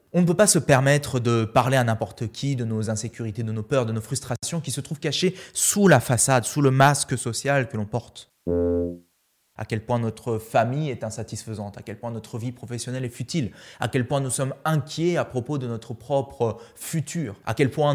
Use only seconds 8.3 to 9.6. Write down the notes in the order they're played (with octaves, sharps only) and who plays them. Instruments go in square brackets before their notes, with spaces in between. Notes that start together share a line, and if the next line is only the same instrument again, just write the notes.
[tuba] F2